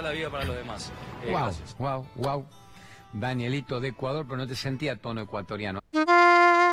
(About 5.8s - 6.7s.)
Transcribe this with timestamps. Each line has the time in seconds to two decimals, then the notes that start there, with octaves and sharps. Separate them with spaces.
5.93 D#4
6.07 F4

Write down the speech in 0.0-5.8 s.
la vida para los demás. wow, wow, wow. Danielito de Ecuador, pero no te sentía tono ecuatoriano.